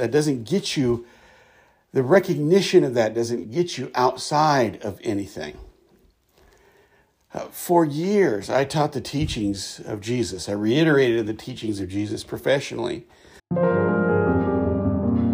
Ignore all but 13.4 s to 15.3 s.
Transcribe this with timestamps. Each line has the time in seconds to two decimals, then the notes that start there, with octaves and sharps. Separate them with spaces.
13.51 F3
13.56 C5
13.63 A#4
13.70 G2
13.76 G#4
13.89 G#3 A#4
14.08 G2 G#4
14.27 F2 G4
14.46 G3 G4
14.65 F2
14.85 F2
15.03 A#2